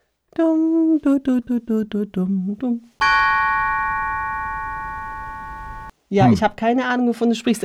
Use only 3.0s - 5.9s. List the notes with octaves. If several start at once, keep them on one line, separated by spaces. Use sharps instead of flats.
A5 C#6 F#6 G#6 A#6 D7